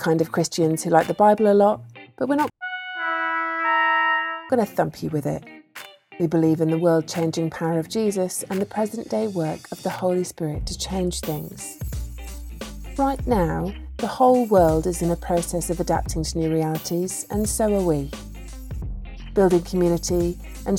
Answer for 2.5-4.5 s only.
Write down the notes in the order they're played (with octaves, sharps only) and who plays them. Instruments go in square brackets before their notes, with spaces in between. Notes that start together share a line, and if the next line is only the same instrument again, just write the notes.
[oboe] F#5
[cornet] E4
[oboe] A#5